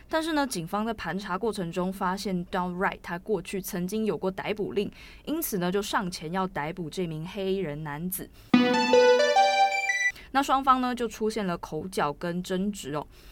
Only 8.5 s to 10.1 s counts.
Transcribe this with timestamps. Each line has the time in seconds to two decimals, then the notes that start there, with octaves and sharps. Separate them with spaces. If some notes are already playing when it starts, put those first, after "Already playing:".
8.54 B3
8.74 A5
8.93 B4
9.19 D5
9.36 G5
9.72 D7
9.89 B6